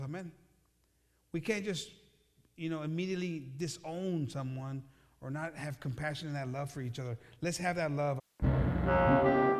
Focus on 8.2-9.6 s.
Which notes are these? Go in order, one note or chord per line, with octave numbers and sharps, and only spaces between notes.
C#2 C3 A#3
B1 F2
D#2
C#3 B3 C#4
G4